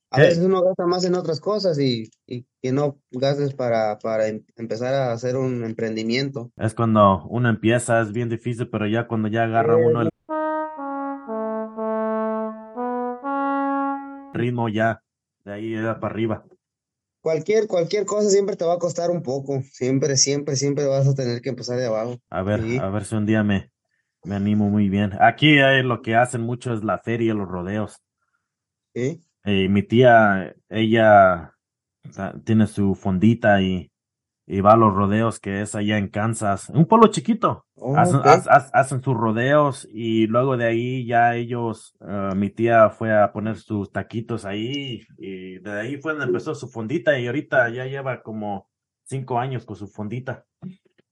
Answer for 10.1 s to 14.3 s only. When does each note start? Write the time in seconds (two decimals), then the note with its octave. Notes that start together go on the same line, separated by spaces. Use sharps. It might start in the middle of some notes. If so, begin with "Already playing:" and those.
10.30 D#4
10.78 C#4
11.28 A3
11.78 A3
12.76 B3
13.25 C#4